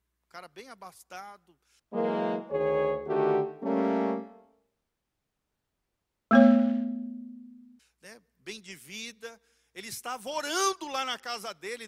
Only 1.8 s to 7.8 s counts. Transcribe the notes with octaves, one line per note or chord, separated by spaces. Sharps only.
E3 F#3 G#3 A#3
D2 D#3 G#4 C#5
D3 D#3 A3 F#4 G4
G3 A3 A#3 C#4
A3 B3 C#5